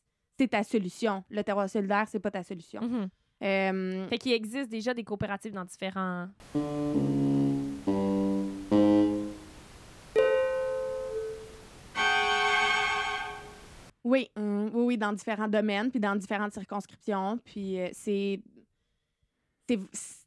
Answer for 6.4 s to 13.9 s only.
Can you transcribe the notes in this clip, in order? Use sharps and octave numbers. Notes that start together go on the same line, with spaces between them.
D3
C#2
G2
G#2
A4 C5
G#4 F#5 G5 A5 C#6